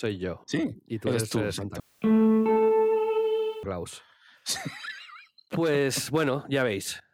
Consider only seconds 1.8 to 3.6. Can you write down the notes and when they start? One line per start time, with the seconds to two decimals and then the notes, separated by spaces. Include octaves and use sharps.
2.04 A3
2.46 A4